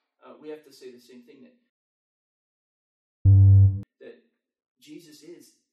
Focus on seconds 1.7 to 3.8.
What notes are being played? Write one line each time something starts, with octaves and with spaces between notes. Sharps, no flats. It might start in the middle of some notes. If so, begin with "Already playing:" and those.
G2